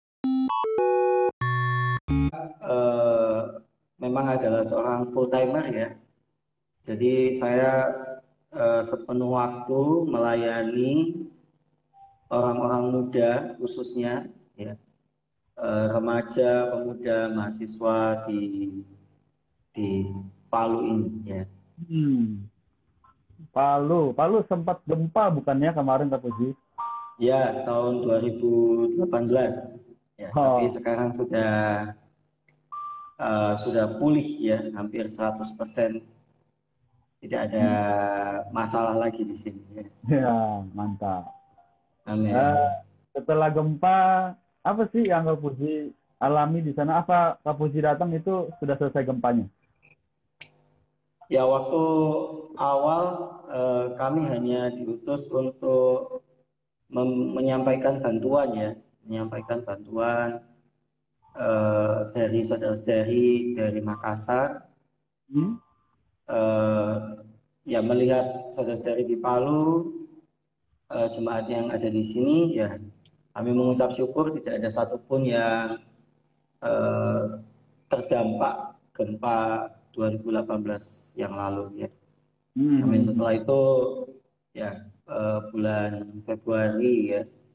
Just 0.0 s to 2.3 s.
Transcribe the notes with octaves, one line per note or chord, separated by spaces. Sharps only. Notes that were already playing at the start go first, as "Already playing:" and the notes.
C4
A5 B5 C#6
A4
F#4 B4 G#5
B2 C#6 A6
D2 D3 C#4